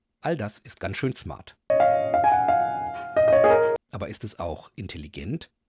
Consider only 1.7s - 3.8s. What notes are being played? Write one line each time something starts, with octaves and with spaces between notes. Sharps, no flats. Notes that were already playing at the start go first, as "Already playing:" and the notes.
Already playing: C#5 D#5
F5
F5
G#5
F#5
F5
D#5
D#5
C#5
G#4
A#4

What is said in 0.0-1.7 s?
All das ist ganz schön smart.